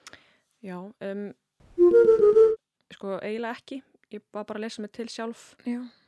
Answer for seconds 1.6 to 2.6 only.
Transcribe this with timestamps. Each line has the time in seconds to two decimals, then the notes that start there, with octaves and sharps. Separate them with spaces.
1.79 F4
1.92 A#4
2.06 A4
2.20 G#4
2.34 A4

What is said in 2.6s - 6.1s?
sko eiginlega ekki. Ég var bara að lesa mig til sjálf já,